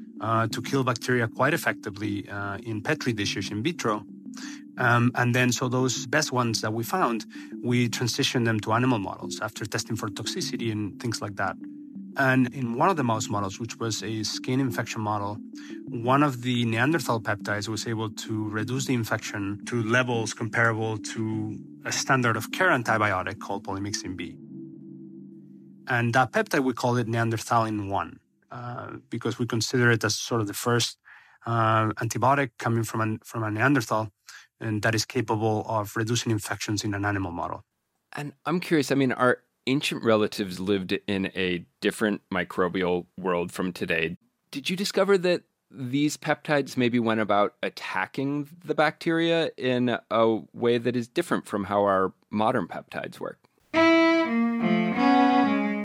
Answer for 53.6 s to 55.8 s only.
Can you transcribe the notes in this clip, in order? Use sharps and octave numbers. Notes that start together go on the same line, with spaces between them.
E4
A#3
F3 A3
B3 C#4
G#3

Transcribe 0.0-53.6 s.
uh, to kill bacteria quite effectively uh, in petri dishes in vitro. Um, and then, so those best ones that we found, we transitioned them to animal models after testing for toxicity and things like that. And in one of the mouse models, which was a skin infection model, one of the Neanderthal peptides was able to reduce the infection to levels comparable to a standard of care antibiotic called polymyxin B. And that peptide, we call it Neanderthalin 1, uh, because we consider it as sort of the first uh, antibiotic coming from a, from a Neanderthal and that is capable of reducing infections in an animal model. And I'm curious, I mean, our ancient relatives lived in a different microbial world from today. Did you discover that these peptides maybe went about attacking the bacteria in a way that is different from how our modern peptides work?